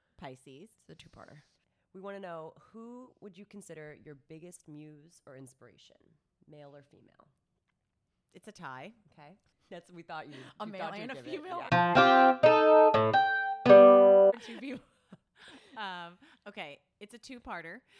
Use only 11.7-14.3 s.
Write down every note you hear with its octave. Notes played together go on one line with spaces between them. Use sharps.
F3
C4 F4 G4
D#4 A4
A2
G5
G3 B3